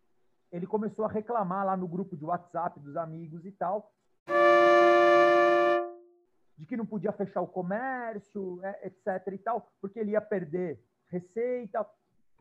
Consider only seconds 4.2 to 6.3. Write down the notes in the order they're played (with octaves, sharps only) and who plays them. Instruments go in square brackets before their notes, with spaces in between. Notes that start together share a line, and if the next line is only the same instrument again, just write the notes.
[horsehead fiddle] F4 D5